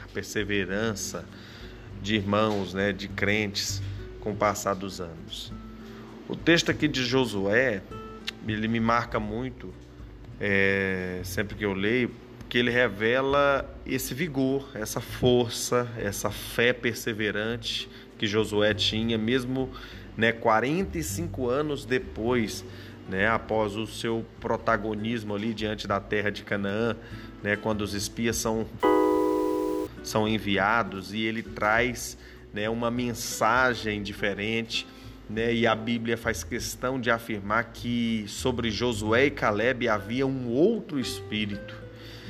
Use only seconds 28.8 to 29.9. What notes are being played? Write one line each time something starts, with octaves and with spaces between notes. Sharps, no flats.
D#4 F#4 G#4 B4 B5